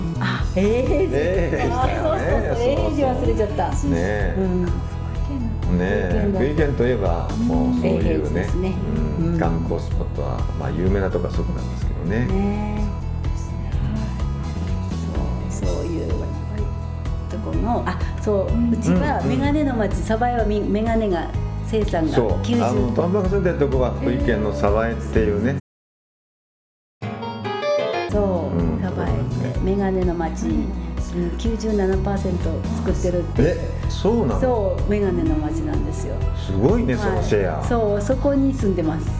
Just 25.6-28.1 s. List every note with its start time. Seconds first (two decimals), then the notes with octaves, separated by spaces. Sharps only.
27.02 A2 G#3 A#3
27.22 A#4
27.44 G4 G#4 G#5 B5
27.62 G#4 D5
27.79 G#4 A4 C5 E5
27.93 F4 A#4 G#5